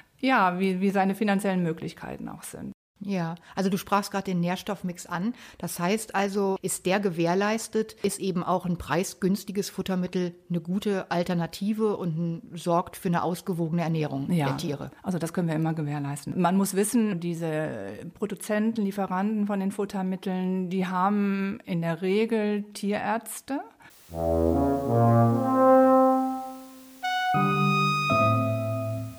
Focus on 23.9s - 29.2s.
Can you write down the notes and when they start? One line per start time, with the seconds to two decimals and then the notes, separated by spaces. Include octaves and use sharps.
24.11 E2
24.51 C#3
24.88 A#2
25.34 C4
27.03 F#5
27.34 D3 G3 D#6
28.10 A2 C4 E5